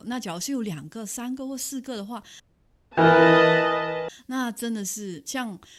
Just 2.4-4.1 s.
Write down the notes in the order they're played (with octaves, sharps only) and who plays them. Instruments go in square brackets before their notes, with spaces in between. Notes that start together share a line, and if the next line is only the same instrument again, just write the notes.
[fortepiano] E3 A#4 [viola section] B4 D#5 A5